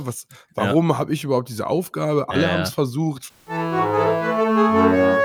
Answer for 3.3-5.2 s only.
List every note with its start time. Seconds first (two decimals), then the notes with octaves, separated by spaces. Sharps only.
3.49 E3 A4
3.72 G#2 F#4
3.92 G#4
3.96 E3 A4
4.21 A3 B4
4.38 A4
4.45 A3
4.57 G#4
4.68 F#2
4.74 A4
4.92 A2 C#5